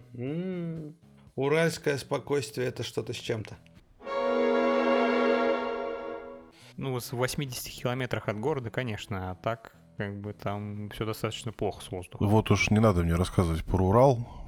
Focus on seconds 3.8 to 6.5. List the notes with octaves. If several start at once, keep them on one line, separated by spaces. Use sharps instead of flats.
B3 E4 G#4 A#4 C#5 F5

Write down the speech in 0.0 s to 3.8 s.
М-м-м. Уральское спокойствие это что-то с чем-то.